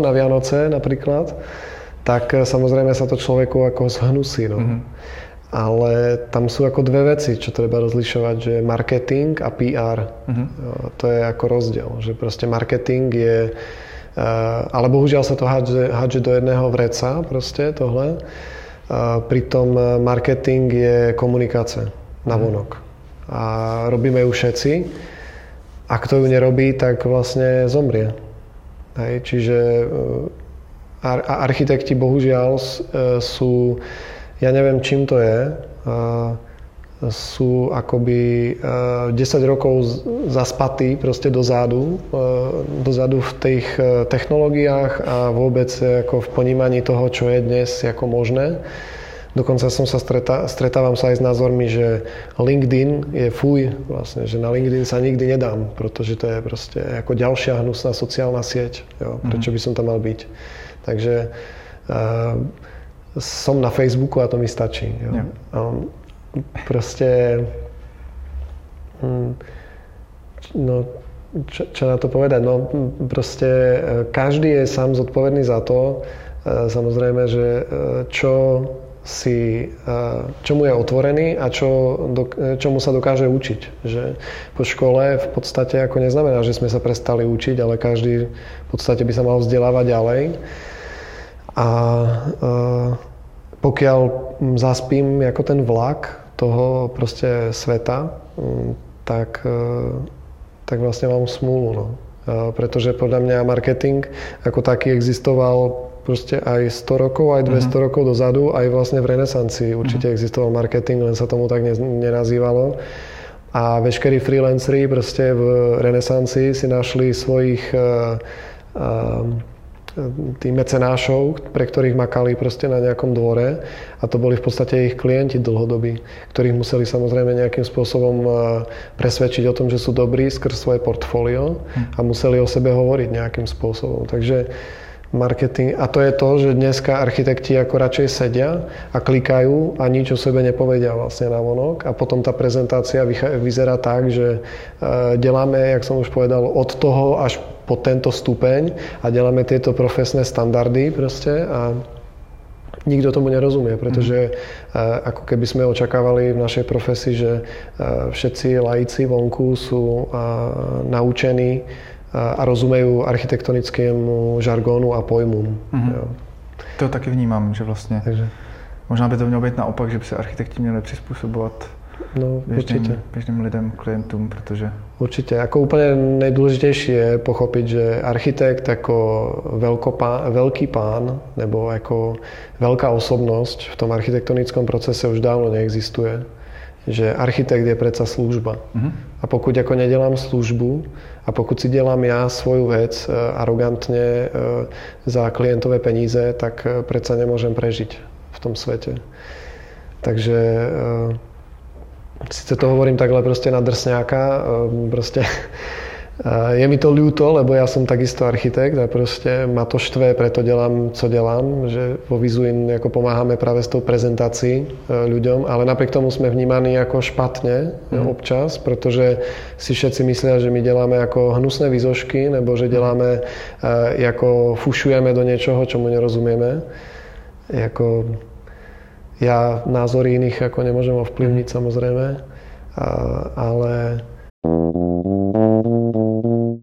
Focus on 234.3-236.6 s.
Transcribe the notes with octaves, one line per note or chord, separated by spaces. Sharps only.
E2
F2
G2
A2
A#2
A2
A#2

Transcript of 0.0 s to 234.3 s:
na Vianoce napríklad, tak samozrejme sa to človeku ako zhnusí, no. Mm-hmm ale tam sú ako dve veci, čo treba rozlišovať, že marketing a PR. Uh-huh. Mhm. To je ako rozdiel, že proste marketing je, ale bohužiaľ sa to hádže, hádže do jedného vreca proste tohle. Pritom marketing je komunikácia na mhm. vonok. A robíme ju všetci. A kto ju nerobí, tak vlastne zomrie. Hej, čiže eh, architekti bohužiaľ eh, sú ja neviem, čím to je. Sú akoby 10 rokov zaspatí proste dozadu, dozadu v tých e, technológiách a vôbec ako v ponímaní toho, čo je dnes ako možné. Dokonca som sa stretá, stretávam sa aj s názormi, že LinkedIn je fuj, vlastne, že na LinkedIn sa nikdy nedám, pretože to je proste ako ďalšia hnusná sociálna sieť. Jo, prečo mhm. by som tam mal byť? Takže uh, som na Facebooku a to mi stačí. Jo. Ja. Um, proste hm, no, čo, čo na to povedať? No proste e, každý je sám zodpovedný za to, e, samozrejme, že e, čo si, čomu je otvorený a čo, čomu sa dokáže učiť. Že po škole v podstate ako neznamená, že sme sa prestali učiť, ale každý v podstate by sa mal vzdelávať ďalej. A pokiaľ zaspím ako ten vlak toho proste sveta, tak, e, tak vlastne mám smúlu. No. Pretože podľa mňa marketing ako taký existoval proste aj 100 rokov, aj 200 uh-huh. Mhm. rokov dozadu, aj vlastne v renesancii určite uh-huh. existoval marketing, len sa tomu tak nenazývalo. A veškerí freelanceri proste v renesancii si našli svojich uh, uh, tých mecenášov, pre ktorých makali proste na nejakom dvore a to boli v podstate ich klienti dlhodobí, ktorých museli samozrejme nejakým spôsobom e, presvedčiť o tom, že sú dobrí skrz svoje portfólio a museli o sebe hovoriť nejakým spôsobom. Takže marketing. A to je to, že dneska architekti ako radšej sedia a klikajú a nič o sebe nepovedia vlastne na vonok a potom tá prezentácia vyzerá tak, že e, deláme, jak som už povedal, od toho až po tento stupeň a deláme tieto profesné standardy proste a nikto tomu nerozumie, pretože mm. ako keby sme očakávali v našej profesii, že e, všetci laici vonku sú naučení a rozumejú architektonickému žargónu a pojmu. Mm-hmm. Jo. To taky vnímám, že vlastně Takže. možná by to mělo být naopak, že by se architekti měli přizpůsobovat No, běžným, určite. Lidem, klientům, protože... Určite. Ako úplne najdôležitejšie je pochopiť, že architekt ako veľkopán, veľký pán nebo ako veľká osobnosť v tom architektonickom procese už dávno neexistuje. Že architekt je predsa služba. Uh-huh. A pokud ako nedelám službu a pokud si delám ja svoju vec e, arogantne e, za klientové peníze, tak e, predsa nemôžem prežiť v tom svete. Takže Sice to hovorím takhle proste na drsňáka, proste je mi to ľúto, lebo ja som takisto architekt a proste ma to štve, preto delám, co delám, že vo Vizuin ako pomáhame práve s tou prezentácií e, ľuďom, ale napriek tomu sme vnímaní ako špatne mm. občas, pretože si všetci myslia, že my deláme ako hnusné výzošky, nebo že deláme, e, ako fušujeme do niečoho, čomu nerozumieme. Jako, ja názory iných ako nemôžem ovplyvniť samozrejme, ale